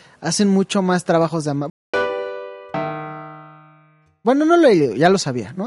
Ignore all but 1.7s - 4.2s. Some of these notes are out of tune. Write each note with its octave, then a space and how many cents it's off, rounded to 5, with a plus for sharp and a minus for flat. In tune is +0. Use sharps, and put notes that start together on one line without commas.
G4 +0 B4 +0 D5 +0
D#3 -20 E5 +0